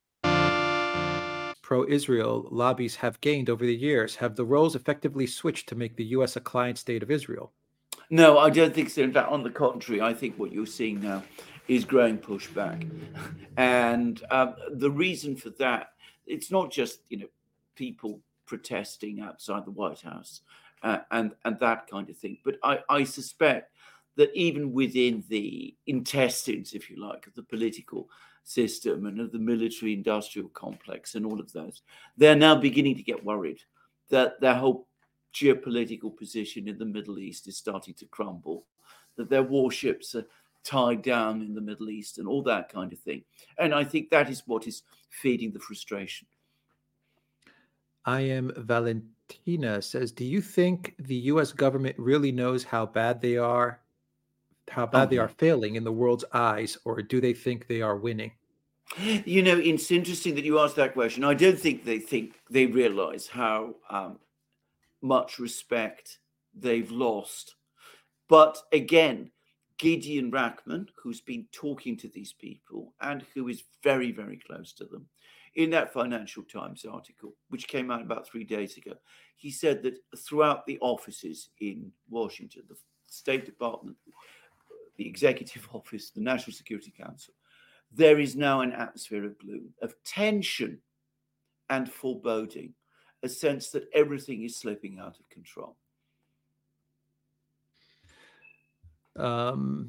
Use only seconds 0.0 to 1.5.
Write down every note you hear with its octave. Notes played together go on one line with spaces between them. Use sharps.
F2 D3 D4 F4
F2 D3